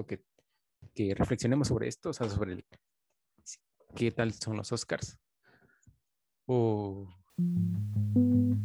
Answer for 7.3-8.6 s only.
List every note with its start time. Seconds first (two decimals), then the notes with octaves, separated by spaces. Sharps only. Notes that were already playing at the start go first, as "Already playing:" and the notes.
7.38 F3
7.57 G#2
7.77 G#2
7.96 G#2
8.16 B3
8.35 G#2